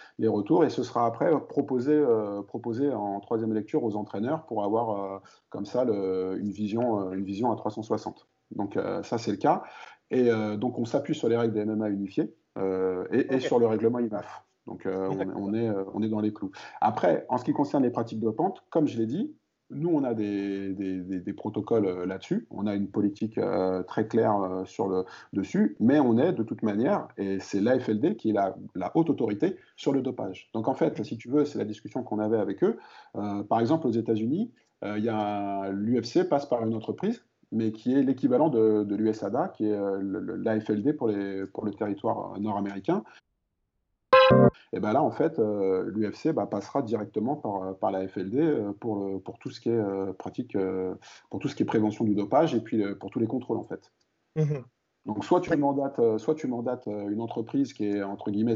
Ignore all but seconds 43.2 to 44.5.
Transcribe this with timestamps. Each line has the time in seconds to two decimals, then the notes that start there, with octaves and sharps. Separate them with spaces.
44.13 C5 G#5 B5 E6
44.31 C3 G3 A#3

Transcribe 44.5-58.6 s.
Et ben là, en fait, euh, l'UFC bah, passera directement par, l'AFLD pour, pour tout ce qui est pratique, pour tout ce qui est prévention du dopage et puis pour tous les contrôles, en fait. Mmh donc soit tu mandates, euh, soit tu mandates euh, une entreprise qui est entre guillemets